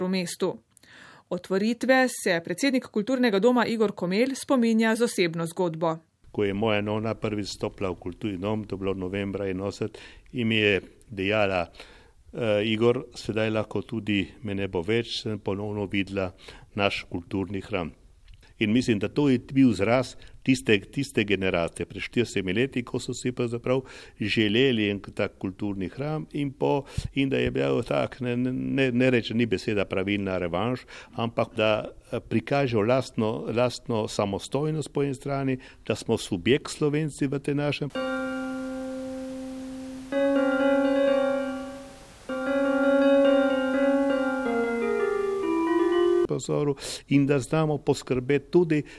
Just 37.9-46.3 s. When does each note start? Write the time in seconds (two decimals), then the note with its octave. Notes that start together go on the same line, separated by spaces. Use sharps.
37.95 C4 C5
40.12 C#4 C#5
40.36 C4 C5
40.52 C5
40.60 C#4 C#5
40.85 C5
40.96 C#5
41.07 C4 C5
42.29 C4 C5
42.46 C#4 C#5
42.65 C4 C5
42.83 C#4 C#5
43.02 C#4 C#5
43.25 C4 C5
43.50 C4 C5
43.74 C#4 C#5
44.10 C4 C5
44.45 A#3 A#4
44.64 A#3 A#4
44.82 G#4
45.00 G4
45.43 E4
45.67 F4
45.79 G4
45.92 F4